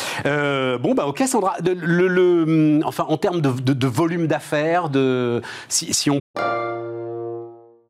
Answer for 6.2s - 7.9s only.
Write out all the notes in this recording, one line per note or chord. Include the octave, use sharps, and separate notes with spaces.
A#2 D5 F5